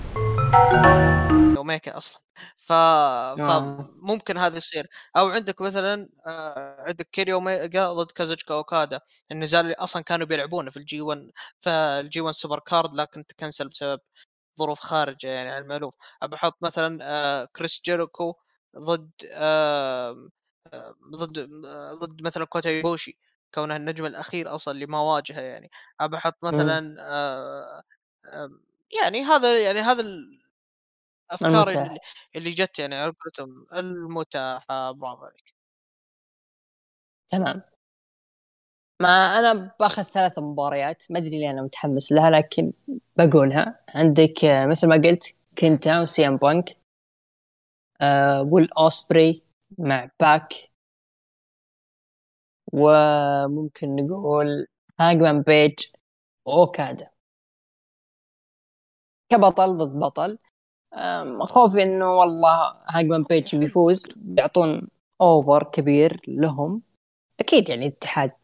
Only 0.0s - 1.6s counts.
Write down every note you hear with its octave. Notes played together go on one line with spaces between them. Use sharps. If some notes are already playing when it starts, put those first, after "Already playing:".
A2
C3
B4 F#5 G5 A#5 E6
D#3 A#3 F#4
E2 E4 C#5 F5 C#6 A6
D#4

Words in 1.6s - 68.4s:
اوميجا أصلا. ف... آه. فممكن هذا يصير. أو عندك مثلا آه، عندك كيني اوميجا ضد كازوتشيكا اوكادا النزال اللي أصلا كانوا بيلعبونه في ال G1 في ال G1 Super Card لكن ت cancel بسبب ظروف خارجة يعني عن المألوف. ابى أحط مثلا آه، كريس جيروكو ضد آه، آه، ضد آه، ضد مثلا كوتا يوشي كونه النجم الأخير أصلا اللي ما واجهه يعني. ابى أحط مثلا آه، آه، يعني هذا يعني هذا الافكار المتاح. اللي, اللي جت يعني على المتاحة برافو عليك. تمام. ما أنا بأخذ ثلاث مباريات ما أدري ليه أنا متحمس لها لكن بقولها. عندك آه، مثل ما قلت كنتا وسي ام بانك آه ويل أوسبري مع باك. وممكن نقول هاجمان بيج أوكادا. كبطل ضد بطل. خوفي إنه والله هاجمان بيج بيفوز بيعطون over كبير لهم. أكيد يعني الاتحاد